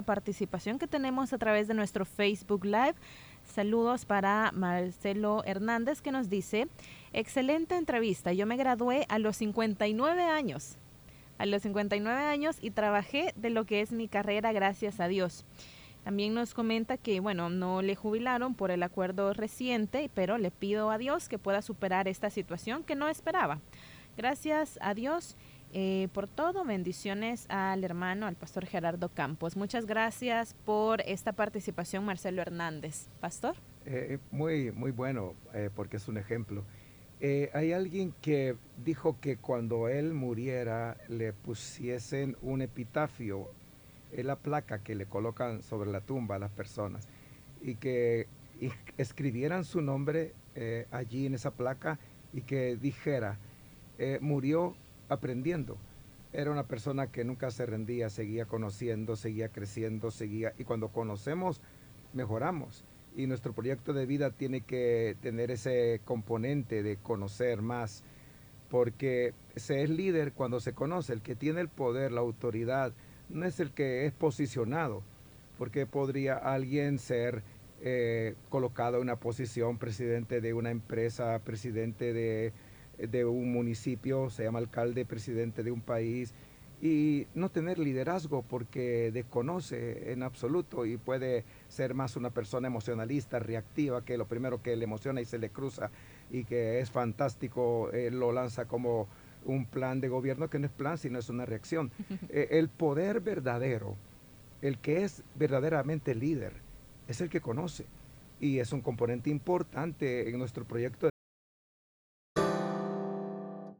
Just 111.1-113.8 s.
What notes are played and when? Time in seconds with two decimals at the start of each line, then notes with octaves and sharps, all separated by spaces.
112.36 D3 E3 F3 G3 D#4